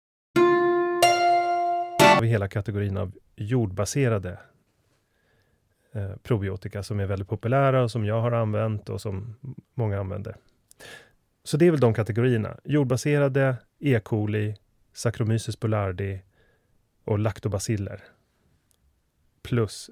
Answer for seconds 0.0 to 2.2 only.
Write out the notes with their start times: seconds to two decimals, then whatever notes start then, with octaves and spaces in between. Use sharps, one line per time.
0.36 F4
1.03 F5
1.99 G3 A3 D4 F#4 A5